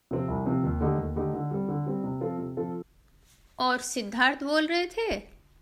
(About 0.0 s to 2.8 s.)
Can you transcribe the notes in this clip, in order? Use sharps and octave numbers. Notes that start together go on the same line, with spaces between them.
C3 F3 C4
C2
C3 F3 C4
D#2
D3 A3 D#4 G4
D#2
D3 A3 D#4 G4
D3
G3 C4
D3
G3 C4
C3
F3 C4 F4 A4
C3
F3 C4 F4 A4